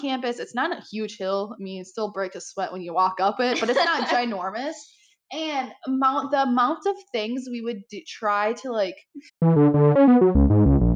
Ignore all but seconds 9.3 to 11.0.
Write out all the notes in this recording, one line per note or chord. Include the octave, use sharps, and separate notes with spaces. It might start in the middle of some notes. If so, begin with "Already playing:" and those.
E3
D3
D3
C#4
B3
F#3
C#2
G#2
C#2
A#1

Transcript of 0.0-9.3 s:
campus it's not a huge hill i mean it still break a sweat when you walk up it but it's not ginormous and amount the amount of things we would do, try to like